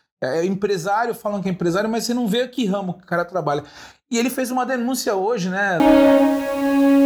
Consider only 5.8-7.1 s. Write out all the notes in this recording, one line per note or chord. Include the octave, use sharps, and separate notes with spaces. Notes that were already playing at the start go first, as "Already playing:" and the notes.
Already playing: C#4 D#4
C#4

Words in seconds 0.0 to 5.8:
é empresário, falam que é empresário, mas você não vê que ramo que o cara trabalha. E ele fez uma denúncia hoje, né?